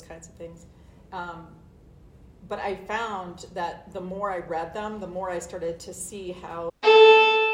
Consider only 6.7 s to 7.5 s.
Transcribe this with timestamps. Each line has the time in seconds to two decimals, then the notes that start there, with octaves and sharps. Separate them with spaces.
6.83 A4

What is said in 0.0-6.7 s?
kinds of things. Um, but I found that the more I read them, the more I started to see how